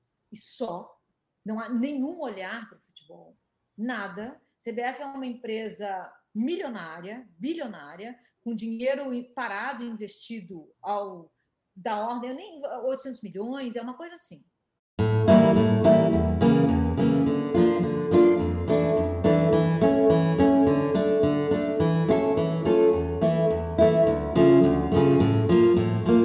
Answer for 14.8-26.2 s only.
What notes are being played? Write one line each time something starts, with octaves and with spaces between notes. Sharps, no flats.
A2
E3 G3 A#3 E4
A2
E3 G3 A#3 E4
E2
C#3 E3 A#3
E2
C#3 E3 A#3
D3
F3 A#3 D4 F4
D3
F3 A#3 D4 F4
F2
E3 A3 D4
F2
E3 A3 D4
E3
A3 C#4
E3
A3 C#4
D3
A3 D4
D3
A3 D4
E3
A3 C#4 F4 A4
E3
A3 C#4 F4 A4
E2
E3 A3 E4
E2
E3 A3 E4
D2
C#3 F3 A3
D2
C#3 F3 A3
A2
F3 A#3
A2
F3 A#3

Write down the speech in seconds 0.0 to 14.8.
e só. Não há nenhum olhar para o futebol, nada. CBF é uma empresa milionária, bilionária, com dinheiro parado investido ao da ordem nem 800 milhões, é uma coisa assim,